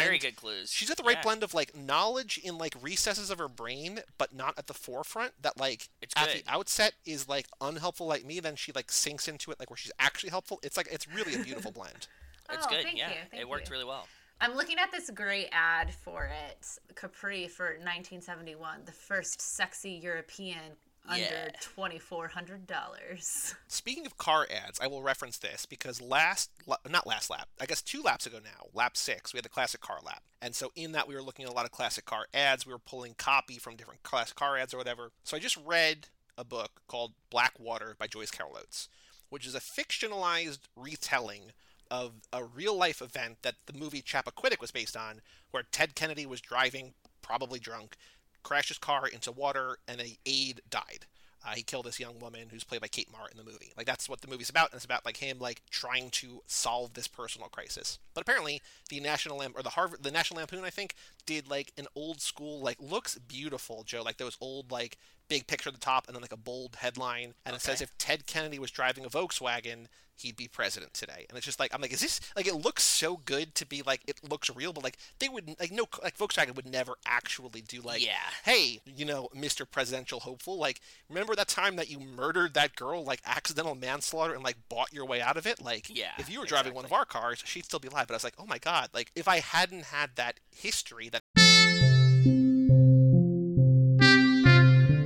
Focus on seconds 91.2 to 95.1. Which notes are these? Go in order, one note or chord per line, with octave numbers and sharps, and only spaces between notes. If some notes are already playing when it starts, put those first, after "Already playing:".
F3 A4
C3
C4
C3
F3
C3
C4 G4
C3 F4
D3